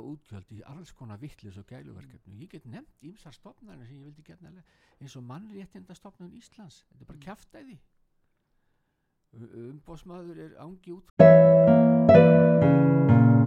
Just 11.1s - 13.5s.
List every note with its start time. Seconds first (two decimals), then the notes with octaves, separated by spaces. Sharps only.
11.19 E3 C#5 E5
11.67 A#3
12.09 E5
12.14 E3 B4 D5
12.61 C#3
13.09 A#2